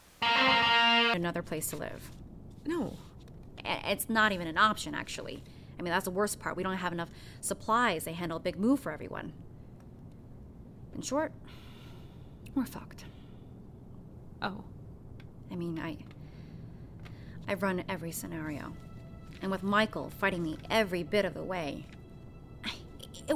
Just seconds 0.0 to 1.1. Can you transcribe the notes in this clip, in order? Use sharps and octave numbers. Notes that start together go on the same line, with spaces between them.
A#3
C4
A#3
A#3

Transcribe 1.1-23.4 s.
another place to live. No. It's not even an option, actually. I mean, that's the worst part. We don't have enough supplies. They handle a big move for everyone. In short, we're fucked. Oh. I mean, I. I've run every scenario. And with Michael fighting me every bit of the way, I- it